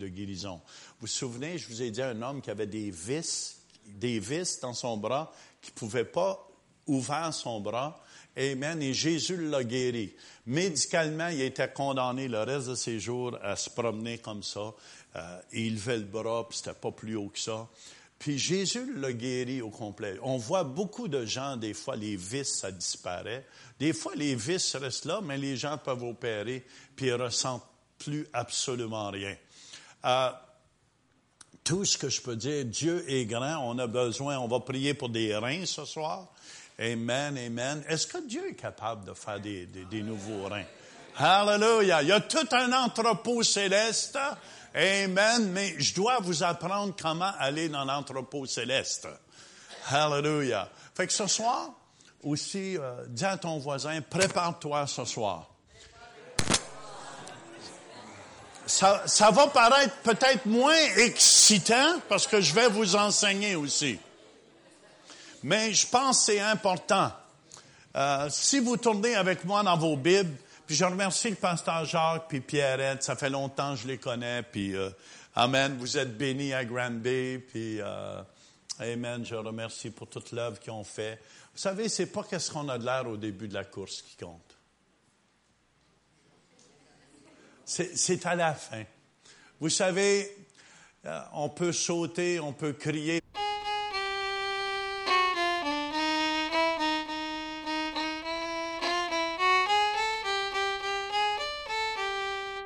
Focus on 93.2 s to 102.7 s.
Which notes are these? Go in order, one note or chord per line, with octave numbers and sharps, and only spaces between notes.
G#4
G#4
G4
F#4
F4
D4
D#4
E4
D#4
D#4
D#4
D#4
E4
F4
E4
F#4
G#4
A4
G4
G4
G4
G#4
D5
A4
G4